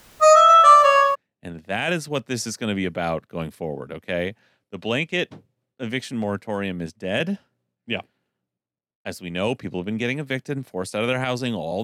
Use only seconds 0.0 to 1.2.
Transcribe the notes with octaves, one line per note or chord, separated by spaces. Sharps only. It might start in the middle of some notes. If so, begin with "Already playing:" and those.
D#5
E5
E5
D5
C#5